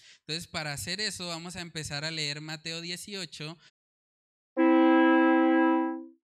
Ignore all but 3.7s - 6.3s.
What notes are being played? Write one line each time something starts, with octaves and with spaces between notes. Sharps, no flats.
C4 E4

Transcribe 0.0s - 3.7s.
Entonces, para hacer eso vamos a empezar a leer Mateo 18,